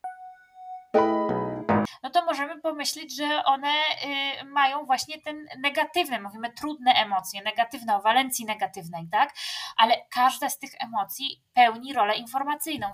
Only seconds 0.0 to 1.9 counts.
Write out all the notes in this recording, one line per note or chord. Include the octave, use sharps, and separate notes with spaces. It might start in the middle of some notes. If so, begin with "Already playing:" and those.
F#5
A3 E4 G#4 A4 B4 D#5 G5 B5
B1 D#4
G#1 A#2 B3 D#4 E4 D5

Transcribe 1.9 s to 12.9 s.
no to możemy pomyśleć, że one y, mają właśnie ten negatywny, mówimy trudne emocje, negatywne, o walencji negatywnej, tak? Ale każda z tych emocji pełni rolę informacyjną.